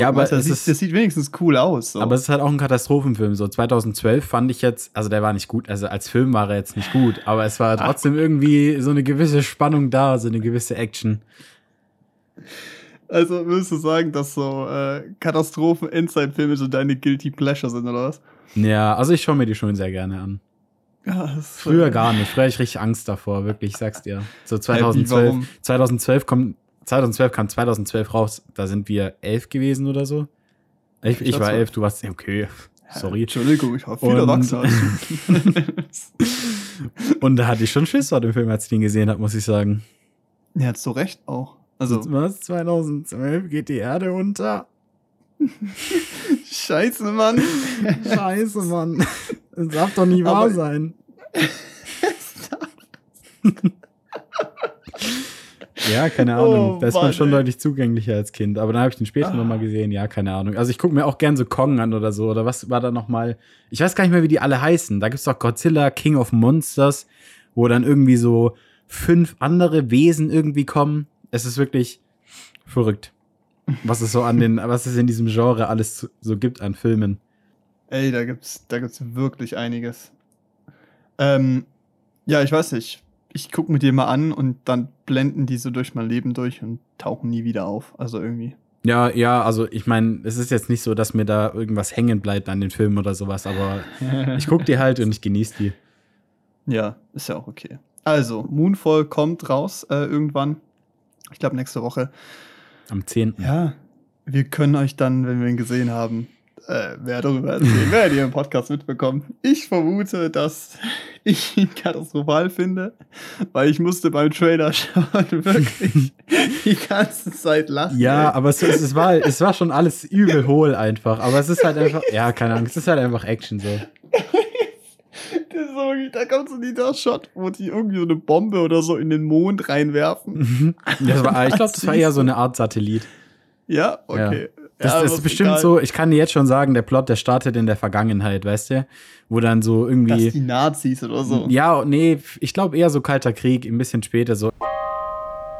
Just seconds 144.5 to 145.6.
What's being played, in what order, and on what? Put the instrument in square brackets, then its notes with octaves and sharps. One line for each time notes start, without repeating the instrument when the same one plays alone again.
[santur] C#5 D#5 G5 C6